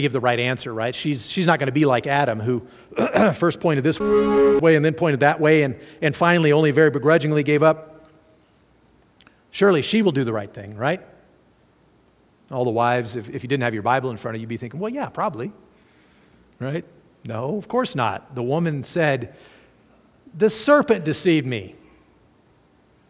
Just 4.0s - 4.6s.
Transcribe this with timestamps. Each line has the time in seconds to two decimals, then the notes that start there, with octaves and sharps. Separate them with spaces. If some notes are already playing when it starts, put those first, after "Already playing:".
Already playing: G#3 C#4
4.13 G#4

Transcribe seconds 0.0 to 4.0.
to give the right answer, right? She's, she's not going to be like Adam, who first pointed this